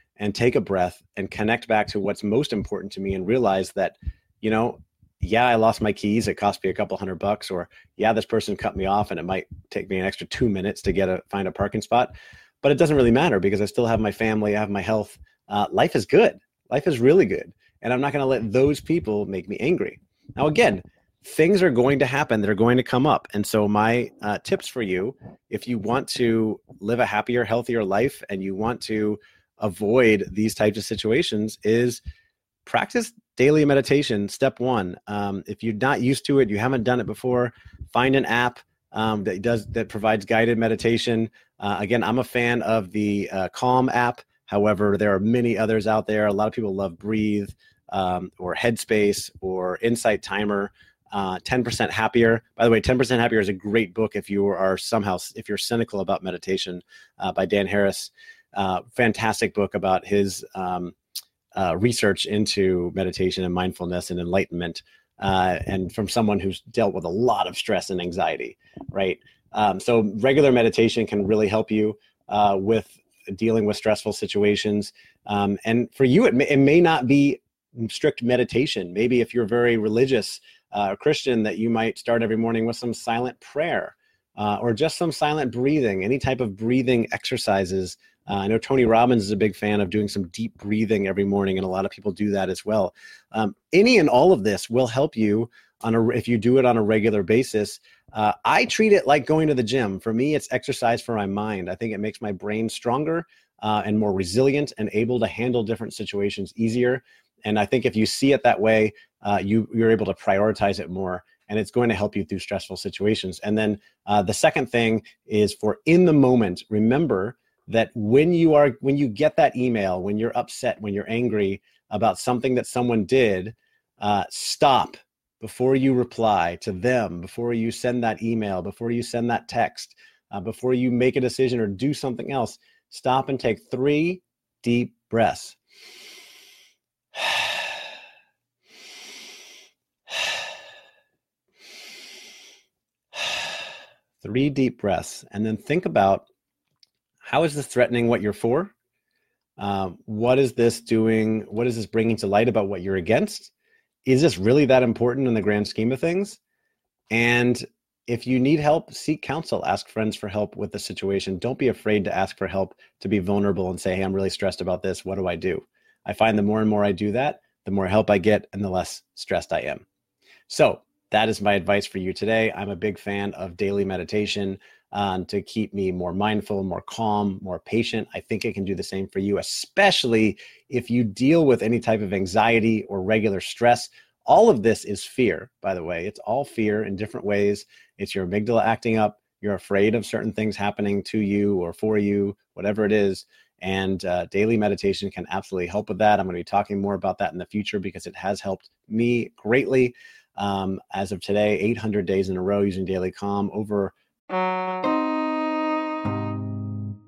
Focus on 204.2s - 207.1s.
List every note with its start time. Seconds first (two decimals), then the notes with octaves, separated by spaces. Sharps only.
204.30 F#3
204.84 C4 D#4 C5
206.05 G#2 C3